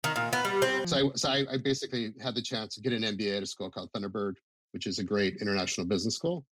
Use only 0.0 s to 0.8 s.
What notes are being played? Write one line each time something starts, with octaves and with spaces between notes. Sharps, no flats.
D#3
A#2
B3
G3
C4